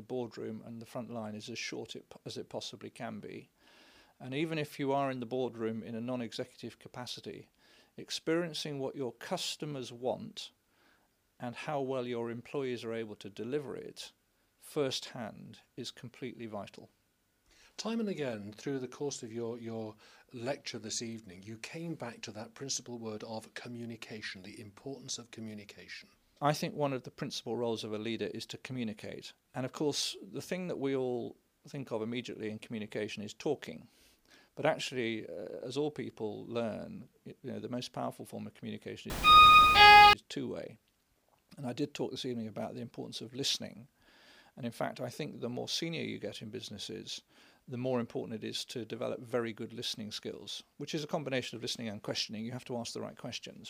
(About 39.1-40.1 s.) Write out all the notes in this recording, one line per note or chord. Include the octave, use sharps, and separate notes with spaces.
D#6
G#4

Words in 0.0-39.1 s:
the boardroom and the front line is as short as it possibly can be. And even if you are in the boardroom in a non executive capacity, experiencing what your customers want and how well your employees are able to deliver it firsthand is completely vital. Time and again, through the course of your, your lecture this evening, you came back to that principal word of communication, the importance of communication. I think one of the principal roles of a leader is to communicate. And of course, the thing that we all think of immediately in communication is talking. But actually, uh, as all people learn, you know, the most powerful form of communication